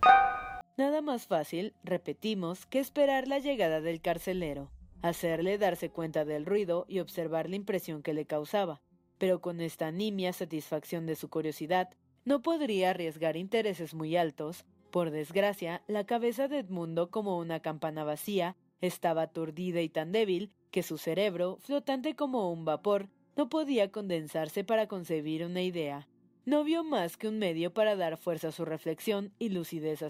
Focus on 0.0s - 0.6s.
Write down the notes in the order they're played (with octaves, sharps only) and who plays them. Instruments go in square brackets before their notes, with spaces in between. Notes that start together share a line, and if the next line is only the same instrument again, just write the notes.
[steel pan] D#6
F#5
G5